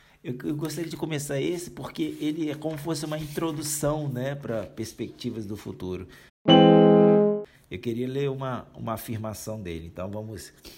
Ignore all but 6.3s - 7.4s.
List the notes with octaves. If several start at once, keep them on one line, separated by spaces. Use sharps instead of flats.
E3 G#3 C4 F#7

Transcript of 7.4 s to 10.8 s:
Eu queria ler uma, uma afirmação dele, então vamos